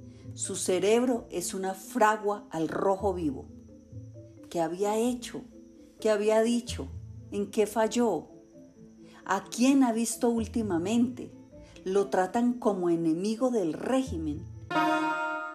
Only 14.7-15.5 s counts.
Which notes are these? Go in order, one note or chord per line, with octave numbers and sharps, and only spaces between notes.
D#4 F4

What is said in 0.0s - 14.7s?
Su cerebro es una fragua al rojo vivo. ¿Qué había hecho? ¿Qué había dicho? ¿En qué falló? ¿A quién ha visto últimamente? Lo tratan como enemigo del régimen.